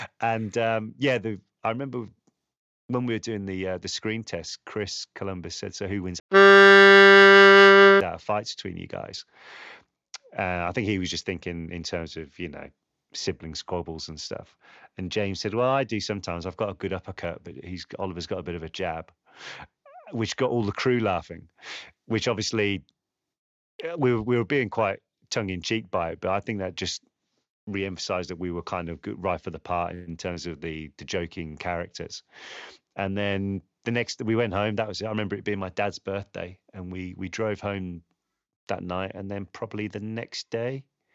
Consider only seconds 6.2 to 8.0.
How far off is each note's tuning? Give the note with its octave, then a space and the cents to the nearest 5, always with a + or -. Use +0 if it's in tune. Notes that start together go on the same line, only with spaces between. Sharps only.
G3 +10